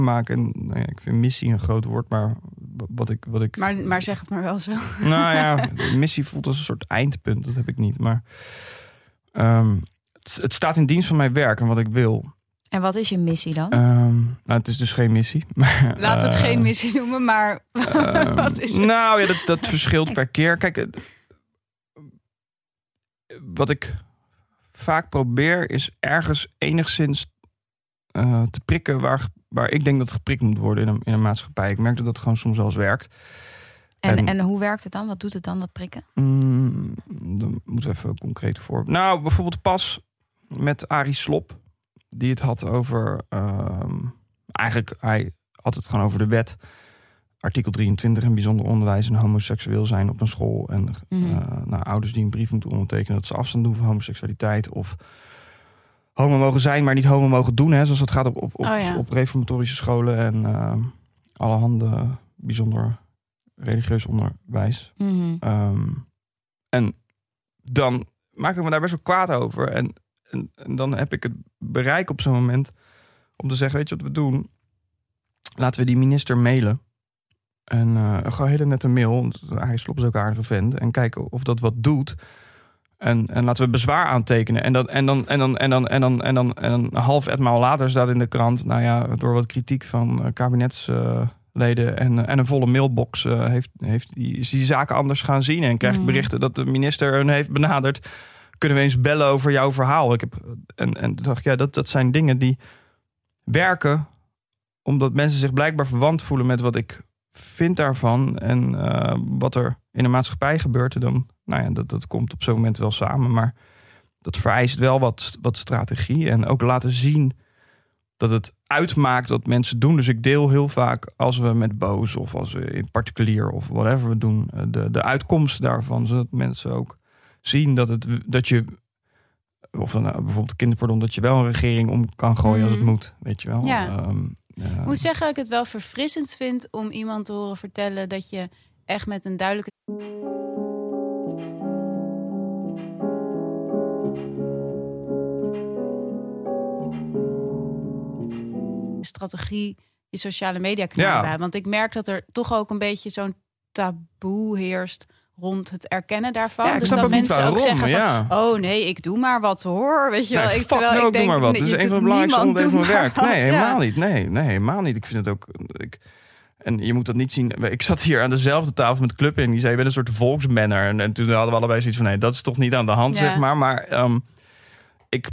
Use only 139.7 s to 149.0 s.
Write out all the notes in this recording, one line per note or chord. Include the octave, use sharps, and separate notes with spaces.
G#3
C#4 G4
G#3
C#4 G4
E3
G3 C#4
E3
G3 C#4
E3
G#3 C#4 G4 C#5
E3
G#3 C#4 G4 C#5
C#2
C#3 G#3 C#4
C#2
C#3 G#3 C#4
G#3
B3 G4 C#5
G#3
B3 G4 C#5
D#2
C#3 G#3
D#2
C#3 G#3
A#2
G3 B3 E4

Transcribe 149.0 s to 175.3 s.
strategie je sociale media kanaal Ja. bij. Want ik merk dat er toch ook een beetje zo'n taboe heerst rond het erkennen daarvan. Ja, dus dat mensen ook zeggen van, ja. oh nee, ik doe maar wat hoor. Weet je wel, ik, terwijl no, ik denk, maar wat. nee, is een van de belangrijkste onderdelen van mijn werk. Nee, ja. helemaal niet. Nee, nee, helemaal niet. Ik vind het ook... Ik, en je moet dat niet zien. Ik zat hier aan dezelfde tafel met Club en die zei: Je bent een soort volksmanner. En, en toen hadden we allebei zoiets van: Nee, dat is toch niet aan de hand, zeg maar. Maar ehm, ik